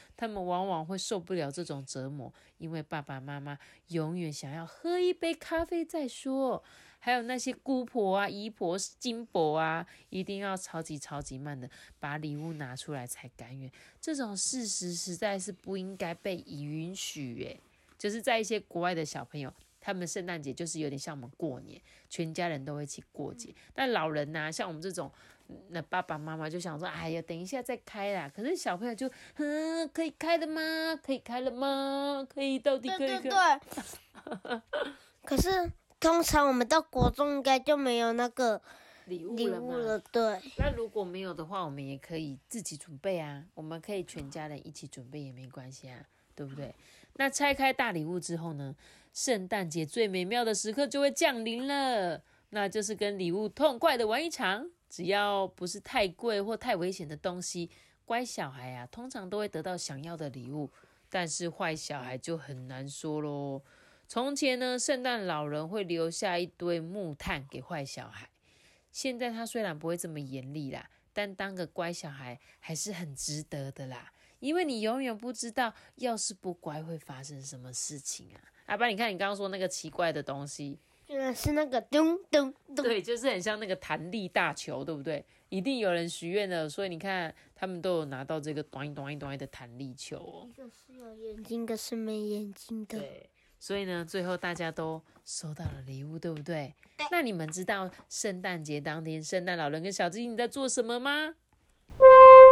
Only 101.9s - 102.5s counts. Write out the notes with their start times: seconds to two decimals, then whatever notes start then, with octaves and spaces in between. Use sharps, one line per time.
102.02 C5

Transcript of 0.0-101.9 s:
他们往往会受不了这种折磨，因为爸爸妈妈永远想要喝一杯咖啡再说。还有那些姑婆啊、姨婆、金伯啊，一定要超级超级慢的把礼物拿出来才甘愿。这种事实实在是不应该被允许。诶，就是在一些国外的小朋友。他们圣诞节就是有点像我们过年，全家人都会一起过节。但老人呐，像我们这种，那爸爸妈妈就想说：“哎呀，等一下再开啦。”可是小朋友就，嗯，可以开了吗？可以开了吗？可以，到底可以？对对对。可是通常我们到国中应该就没有那个礼物了，对。那如果没有的话，我们也可以自己准备啊。我们可以全家人一起准备也没关系啊。对不对？那拆开大礼物之后呢？圣诞节最美妙的时刻就会降临了，那就是跟礼物痛快的玩一场。只要不是太贵或太危险的东西，乖小孩啊，通常都会得到想要的礼物。但是坏小孩就很难说喽。从前呢，圣诞老人会留下一堆木炭给坏小孩。现在他虽然不会这么严厉啦，但当个乖小孩还是很值得的啦。因为你永远不知道，要是不乖会发生什么事情啊！阿爸，你看你刚刚说那个奇怪的东西，是那个咚咚咚，对，就是很像那个弹力大球，对不对？一定有人许愿了，所以你看他们都有拿到这个短一短一短的弹力球哦。一个是有眼睛的，是没眼睛的。对，所以呢，最后大家都收到了礼物，对不对？那你们知道圣诞节当天，圣诞老人跟小精灵在做什么吗？